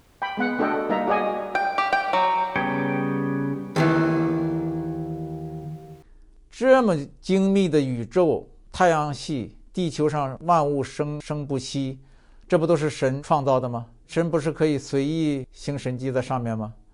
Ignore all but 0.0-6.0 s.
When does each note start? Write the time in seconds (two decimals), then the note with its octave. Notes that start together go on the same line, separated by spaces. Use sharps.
0.22 G5 B5
0.37 G#3 B3 F#5
0.58 A3 D4 F#4 A4 D#5 G5
0.89 G3 A#3 D#4 E5 A#5
1.07 F#4 G#4 D5 D#5 G#5
1.55 G5
1.78 G4
1.93 G5
2.13 F#3
2.56 C#3 G3 B3 C#5 G5
3.76 D#2 D#3 E3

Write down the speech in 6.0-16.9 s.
这么精密的宇宙、太阳系、地球上万物生生不息，这不都是神创造的吗？神不是可以随意行神迹在上面吗？